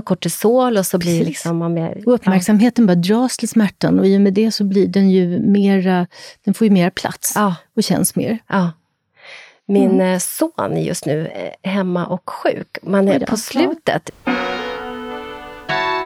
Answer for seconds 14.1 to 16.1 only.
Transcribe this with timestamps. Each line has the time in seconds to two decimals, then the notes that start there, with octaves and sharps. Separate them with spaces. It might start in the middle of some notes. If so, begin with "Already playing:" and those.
14.27 F#3 B3 C#4 F4 A#4
14.59 A4
15.10 D4
15.69 E4 F#4 C#5 A5